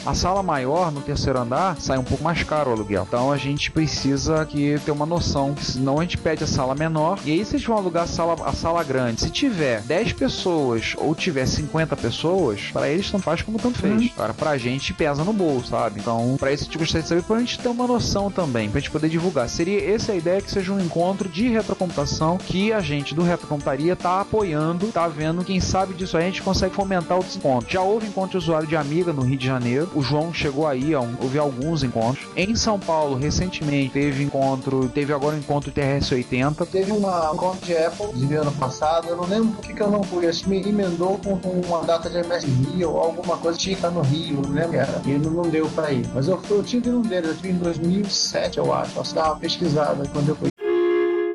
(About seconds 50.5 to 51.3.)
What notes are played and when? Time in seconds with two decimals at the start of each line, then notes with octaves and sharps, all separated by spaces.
50.60 F4 G#4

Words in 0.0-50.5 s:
A sala maior, no terceiro andar, sai um pouco mais caro o aluguel. Então a gente precisa que ter uma noção, senão a gente pede a sala menor. E aí vocês vão alugar a sala, a sala grande. Se tiver 10 pessoas ou tiver 50 pessoas, para eles tanto faz como tanto fez. Agora, pra gente pesa no bolso, sabe? Então, pra isso a gente gostaria de saber pra gente ter uma noção também, pra gente poder divulgar. Seria essa a ideia que seja um encontro de retrocomputação que a gente do Retrocomputaria tá apoiando apoiando, tá vendo? Quem sabe disso aí a gente consegue fomentar outros encontros. Já houve encontro de usuário de Amiga no Rio de Janeiro. O João chegou aí, ó, houve alguns encontros. Em São Paulo, recentemente, teve encontro, teve agora um encontro TRS-80. Teve uma, um encontro de Apple de ano passado, eu não lembro por que, que eu não fui. Acho que me emendou com, com uma data de MS Rio ou alguma coisa que tinha no Rio, não lembro era. E não, não deu pra ir. Mas eu, eu tive um deles, eu tive em 2007, eu acho. Posso dar uma pesquisada quando eu fui.